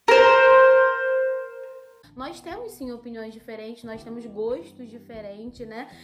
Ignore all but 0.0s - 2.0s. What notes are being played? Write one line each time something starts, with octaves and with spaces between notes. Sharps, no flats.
A#4 C5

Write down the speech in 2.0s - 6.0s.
Nós temos sim opiniões diferentes, nós temos gostos diferentes, né?